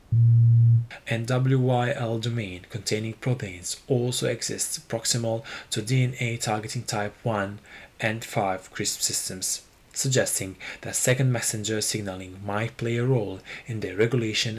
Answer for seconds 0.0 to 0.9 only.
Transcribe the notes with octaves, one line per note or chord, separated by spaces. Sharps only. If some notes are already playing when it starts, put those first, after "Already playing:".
A#2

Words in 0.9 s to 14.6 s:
and WYL domain containing proteins also exists proximal to DNA targeting type 1 and 5 CRISP systems, suggesting that second messenger signaling might play a role in their regulation